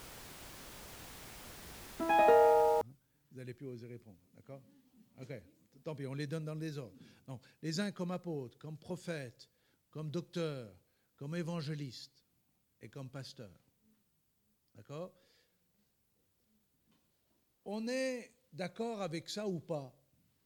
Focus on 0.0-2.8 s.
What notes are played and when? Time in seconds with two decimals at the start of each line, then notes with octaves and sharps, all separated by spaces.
2.00 E4
2.09 G#5
2.19 D#5
2.28 A#4